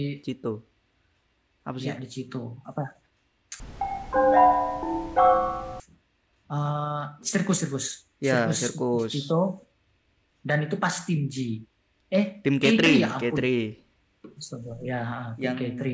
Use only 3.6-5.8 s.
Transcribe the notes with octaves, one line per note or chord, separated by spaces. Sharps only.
G5
D4 C5 C6
D#5 E5 F#5 B5
E4
C5 F#5 G5 C#6 D6 E6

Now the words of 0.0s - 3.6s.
Cito. Apa sih? ya di Cito. Apa?